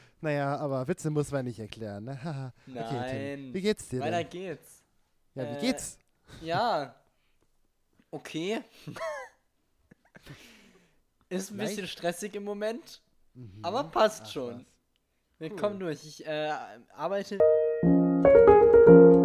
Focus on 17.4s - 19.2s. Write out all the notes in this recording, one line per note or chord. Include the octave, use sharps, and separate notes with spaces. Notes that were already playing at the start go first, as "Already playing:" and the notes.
Already playing: A#4 D#5
F3 C#4
C#5
A#4
G#4
A#4
A#4
F3 C#4 A#4